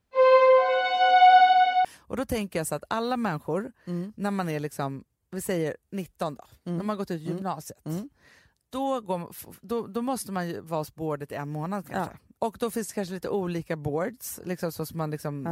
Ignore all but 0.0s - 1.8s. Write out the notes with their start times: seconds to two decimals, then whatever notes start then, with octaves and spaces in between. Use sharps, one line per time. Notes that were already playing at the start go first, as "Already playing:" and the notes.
0.15 C5
0.59 F#5